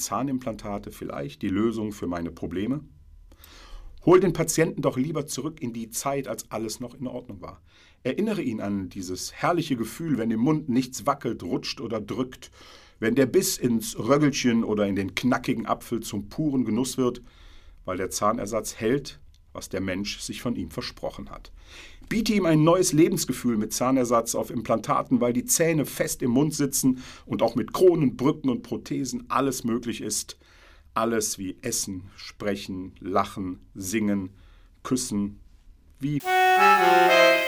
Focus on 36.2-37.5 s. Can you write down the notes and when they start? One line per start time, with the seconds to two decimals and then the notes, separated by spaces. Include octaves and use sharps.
36.25 F#4
36.58 G3 G#5 E6
36.78 F3 F#4
37.08 E4 C5 D#5